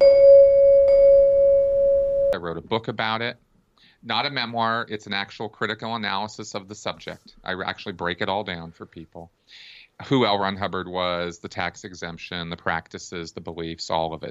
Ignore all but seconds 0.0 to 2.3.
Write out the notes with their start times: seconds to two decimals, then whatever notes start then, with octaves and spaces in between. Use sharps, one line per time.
0.01 C#5
0.88 C#5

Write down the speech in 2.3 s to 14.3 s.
I wrote a book about it not a memoir. It's an actual critical analysis of the subject. I actually break it all down for people. Who L. Ron Hubbard was, the tax exemption, the practices, the beliefs, all of it.